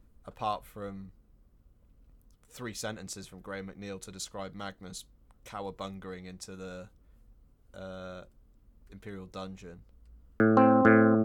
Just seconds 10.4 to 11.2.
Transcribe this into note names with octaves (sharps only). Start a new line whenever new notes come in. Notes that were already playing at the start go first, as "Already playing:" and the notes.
Already playing: A2
C4
A2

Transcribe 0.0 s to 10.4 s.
apart from three sentences from Graham McNeill to describe Magnus cowabungering into the uh, Imperial dungeon